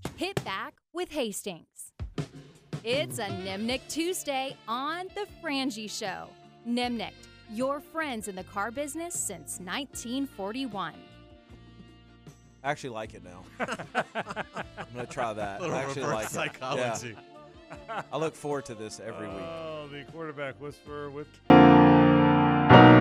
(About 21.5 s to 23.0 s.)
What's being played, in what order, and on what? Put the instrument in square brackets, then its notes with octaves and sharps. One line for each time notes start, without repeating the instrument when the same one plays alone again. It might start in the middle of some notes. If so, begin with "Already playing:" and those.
Already playing: [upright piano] F2 D3 F3 A#3
B1 B2 F#3 A#3 D#4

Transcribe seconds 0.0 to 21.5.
Hit back with Hastings. It's a Nimnicht Tuesday on The Frangie Show. Nimnicht, your friends in the car business since 1941. I actually like it now. I'm gonna try that. Little I actually reverse like it. psychology. Yeah. I look forward to this every week. Oh, the quarterback whisperer with